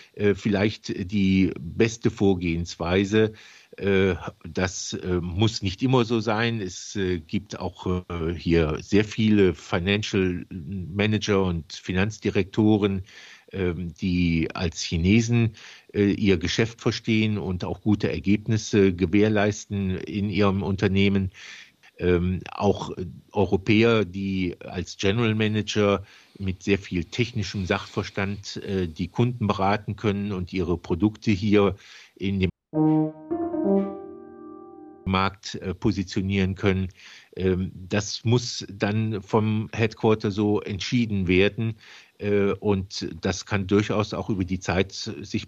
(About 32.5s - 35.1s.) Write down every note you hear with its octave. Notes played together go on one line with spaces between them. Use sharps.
D#3 D#4
F4
F4
D#4
G3 F4
G4